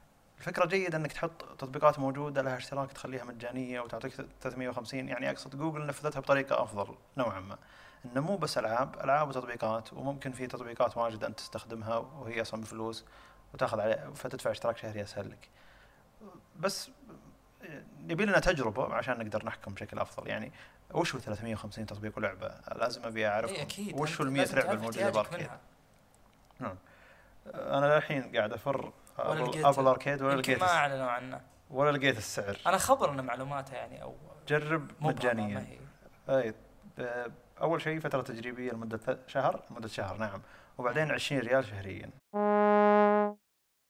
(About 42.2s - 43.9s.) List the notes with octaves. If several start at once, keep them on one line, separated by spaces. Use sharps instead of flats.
G#3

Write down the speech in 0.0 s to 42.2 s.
الفكرة جيدة إنك تحط تطبيقات موجودة لها اشتراك تخليها مجانية وتعطيك 350 يعني أقصد جوجل نفذتها بطريقة أفضل نوعا ما. إنه مو بس ألعاب ألعاب وتطبيقات وممكن في تطبيقات واجد أنت تستخدمها وهي أصلا بفلوس وتاخذ عليه فتدفع اشتراك شهري أسهل لك. بس يبي لنا تجربة عشان نقدر نحكم بشكل أفضل. يعني وش هو 350 تطبيق ولعبه لازم أبي اعرف اي أكيد. وش هو ال 100 لازم لعبه الموجودة باركيد. نعم. أنا للحين قاعد أفر أبل, أركيد ولا لقيت ما أعلنوا عنه. ولا لقيت السعر. أنا خبر أن معلوماتها يعني أو جرب مجانيا. أي أول شيء فترة تجريبية لمدة شهر لمدة شهر نعم. وبعدين 20 ريال شهريا.